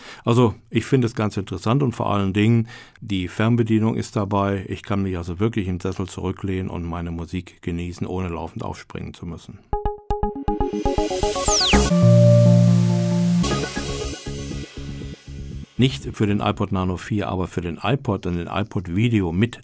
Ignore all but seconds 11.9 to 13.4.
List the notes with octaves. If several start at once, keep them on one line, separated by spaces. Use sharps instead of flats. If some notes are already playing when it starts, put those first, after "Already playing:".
Already playing: F3 D5
A#2
A#2
F3
F3
F3
F3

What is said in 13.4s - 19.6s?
Nicht für den iPod Nano 4, aber für den iPod und den iPod Video mit